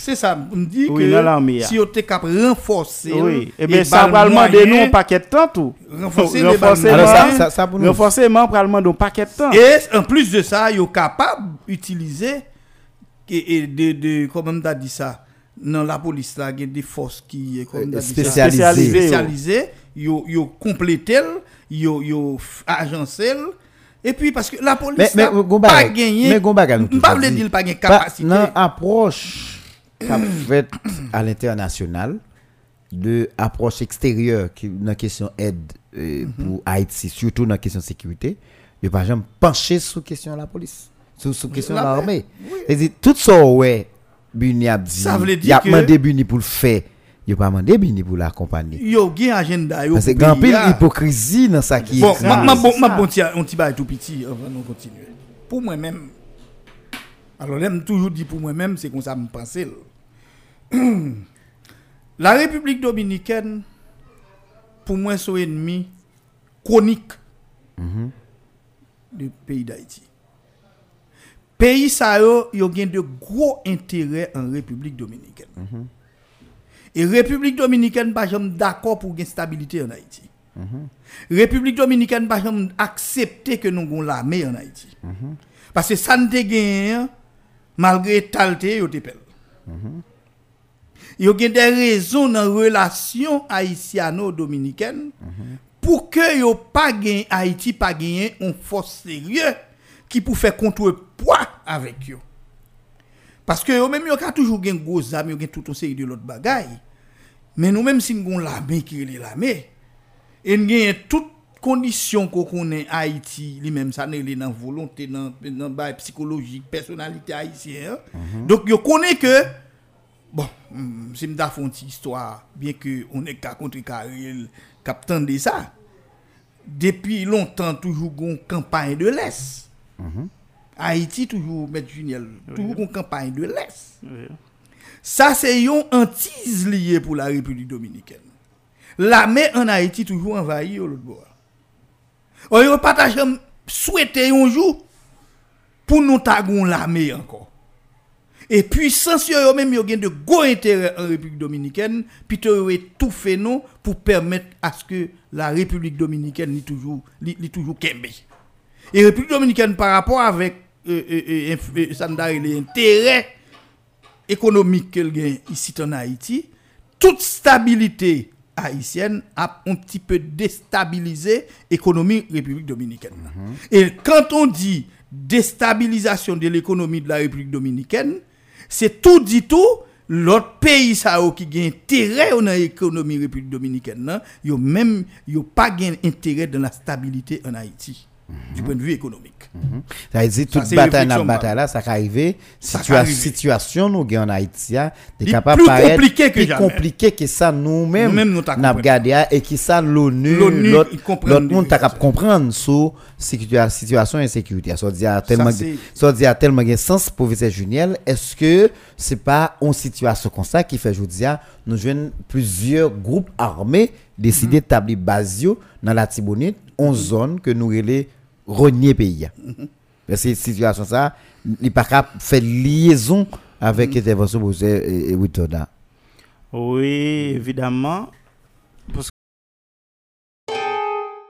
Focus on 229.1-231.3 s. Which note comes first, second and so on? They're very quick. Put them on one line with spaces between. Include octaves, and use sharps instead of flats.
A4 G5 G#4